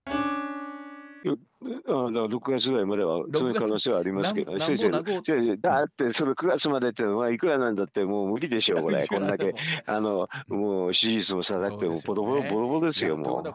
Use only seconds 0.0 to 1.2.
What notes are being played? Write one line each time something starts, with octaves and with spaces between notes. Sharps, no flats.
C#4 D4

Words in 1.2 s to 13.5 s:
あだから6月ぐらいまではそういう可能性はありますけどね。だってその9月までってまあいくらなんだってもう無理でしょうこれこんだけ あのもう支持率も下がってもボロボロボロボロですよもう。